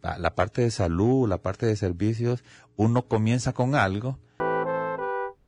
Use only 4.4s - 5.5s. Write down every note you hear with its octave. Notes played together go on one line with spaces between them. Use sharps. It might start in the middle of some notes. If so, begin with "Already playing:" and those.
Already playing: A2 E3 A3 C4 G4 B4
A4 C5
G4 B4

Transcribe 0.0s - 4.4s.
la, parte de salud, la parte de servicios, uno comienza con algo